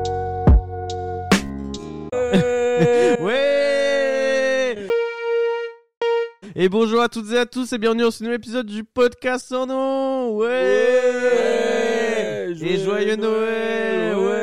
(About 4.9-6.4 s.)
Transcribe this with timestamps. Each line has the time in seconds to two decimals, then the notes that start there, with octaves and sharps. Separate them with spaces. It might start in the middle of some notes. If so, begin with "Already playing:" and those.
Already playing: A#4
6.01 A#4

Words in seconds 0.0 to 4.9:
Ouais.